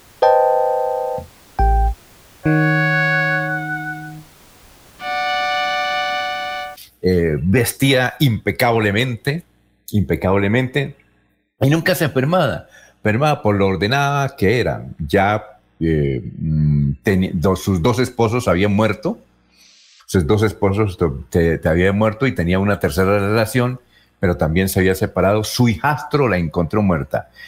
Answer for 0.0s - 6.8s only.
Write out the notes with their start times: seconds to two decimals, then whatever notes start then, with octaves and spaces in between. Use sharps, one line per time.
0.22 B4 C5 D#5 G5 A5
1.59 A1 G5
2.46 D#3 C#5 F#5
5.03 D5 F#5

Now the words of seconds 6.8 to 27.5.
Eh, vestía impecablemente, impecablemente, y nunca se enfermaba, enfermaba por lo ordenada que era. Ya eh, mm, sus dos esposos habían muerto, sus dos esposos te habían muerto y tenía una tercera relación pero también se había separado. Su hijastro la encontró muerta.